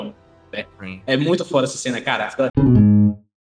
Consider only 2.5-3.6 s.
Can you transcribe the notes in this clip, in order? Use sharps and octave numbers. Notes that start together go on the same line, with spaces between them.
C#3
B2
G#2